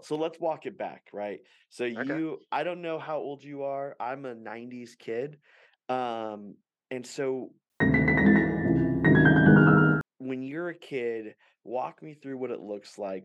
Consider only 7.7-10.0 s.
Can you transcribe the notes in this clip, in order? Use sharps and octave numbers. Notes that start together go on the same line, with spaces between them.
D2 C3 D#3 A#6
B6
B6
A#6
G#1 G#2 E3 A6
A#6
C#2 C3 E3
C#2 C3 D#3 F#3 A#6
G#6
G6
G6
C2 C3 D#3 G#3 B3 F#6
F6
E6
F6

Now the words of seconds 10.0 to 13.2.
when you're a kid, walk me through what it looks like.